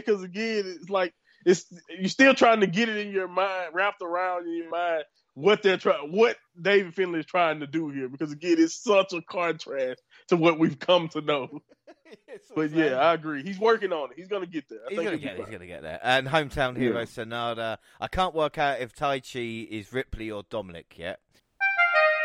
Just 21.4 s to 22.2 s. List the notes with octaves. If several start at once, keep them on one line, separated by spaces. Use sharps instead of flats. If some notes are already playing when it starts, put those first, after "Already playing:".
G5
F5
D#5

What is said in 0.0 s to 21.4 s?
Because again, it's like it's you're still trying to get it in your mind, wrapped around in your mind what they're trying, what David Finlay is trying to do here. Because again, it's such a contrast to what we've come to know. but yeah, I agree. He's working on it. He's gonna get there. I he's gonna get. He's gonna get there. And hometown hero yeah. Sanada. I can't work out if Taichi is Ripley or Dominic yet.